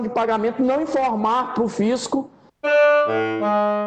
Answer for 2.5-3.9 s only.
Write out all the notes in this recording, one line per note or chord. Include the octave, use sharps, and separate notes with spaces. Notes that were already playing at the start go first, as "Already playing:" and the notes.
D4
A2
G#3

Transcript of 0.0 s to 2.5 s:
de pagamento não informar para o fisco